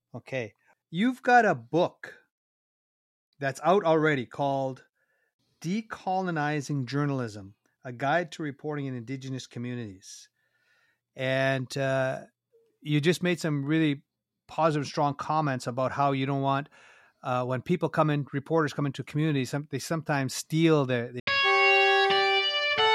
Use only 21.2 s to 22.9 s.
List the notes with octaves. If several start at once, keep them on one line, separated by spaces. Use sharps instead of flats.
C#5
G4
D5
A4 F#5